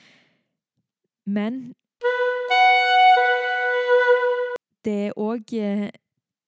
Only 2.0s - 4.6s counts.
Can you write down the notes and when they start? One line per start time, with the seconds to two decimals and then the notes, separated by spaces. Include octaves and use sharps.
2.04 B4
2.51 F#5
3.17 B4